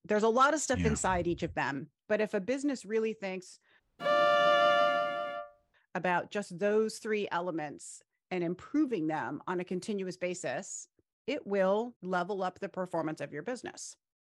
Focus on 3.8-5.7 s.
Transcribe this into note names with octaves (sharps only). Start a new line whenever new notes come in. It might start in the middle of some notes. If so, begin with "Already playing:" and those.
D5 F5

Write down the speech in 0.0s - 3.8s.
There's a lot of stuff yeah. inside each of them. But if a business really thinks